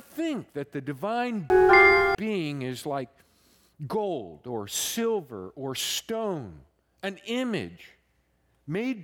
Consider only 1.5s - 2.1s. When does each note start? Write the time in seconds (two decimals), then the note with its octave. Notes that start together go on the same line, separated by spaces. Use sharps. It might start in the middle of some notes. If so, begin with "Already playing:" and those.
Already playing: F#4 G#4
1.69 F4 G4 F6 A6 C7